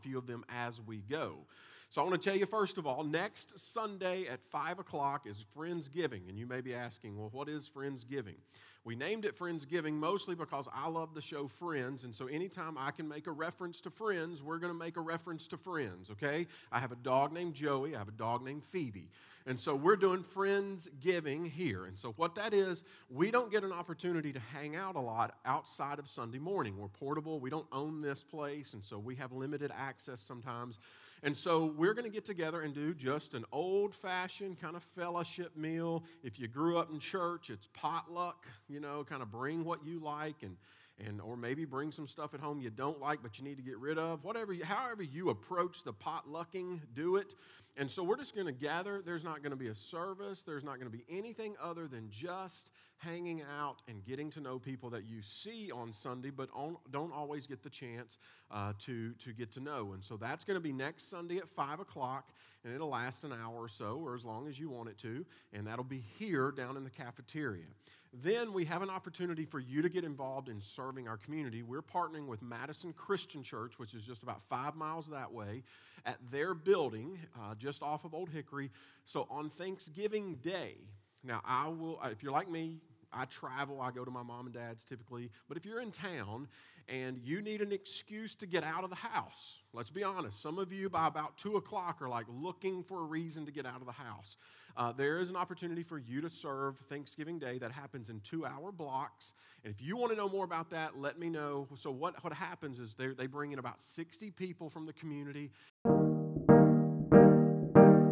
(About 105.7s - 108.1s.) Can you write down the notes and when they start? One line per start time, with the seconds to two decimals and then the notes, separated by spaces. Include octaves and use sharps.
105.85 D#3 G3 A#3
106.49 D#3 G3 A#3
107.12 D#3 G3 A#3
107.75 D#3 G3 A#3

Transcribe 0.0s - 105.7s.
few of them as we go. So I want to tell you, first of all, next Sunday at 5 o'clock is Friendsgiving. And you may be asking, well, what is Friendsgiving? We named it Friendsgiving mostly because I love the show Friends. And so anytime I can make a reference to Friends, we're going to make a reference to Friends, okay? I have a dog named Joey, I have a dog named Phoebe. And so we're doing Friendsgiving here. And so what that is, we don't get an opportunity to hang out a lot outside of Sunday morning. We're portable, we don't own this place. And so we have limited access sometimes. And so we're going to get together and do just an old fashioned kind of fellowship meal. If you grew up in church, it's potluck, you know, kind of bring what you like and and or maybe bring some stuff at home you don't like but you need to get rid of. Whatever you, however you approach the potlucking do it. And so we're just going to gather. There's not going to be a service. There's not going to be anything other than just hanging out and getting to know people that you see on sunday but on, don't always get the chance uh, to, to get to know and so that's going to be next sunday at 5 o'clock and it'll last an hour or so or as long as you want it to and that'll be here down in the cafeteria then we have an opportunity for you to get involved in serving our community. We're partnering with Madison Christian Church, which is just about five miles that way, at their building uh, just off of Old Hickory. So on Thanksgiving Day, now I will, if you're like me, I travel, I go to my mom and dad's typically. But if you're in town and you need an excuse to get out of the house, let's be honest, some of you by about two o'clock are like looking for a reason to get out of the house. Uh, there is an opportunity for you to serve Thanksgiving Day that happens in two hour blocks. And if you want to know more about that, let me know. So, what, what happens is they bring in about 60 people from the community